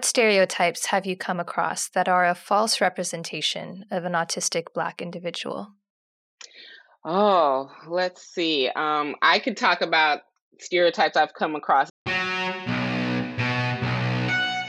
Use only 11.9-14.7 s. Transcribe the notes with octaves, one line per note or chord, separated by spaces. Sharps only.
F#3
B1
B2
B1
F#5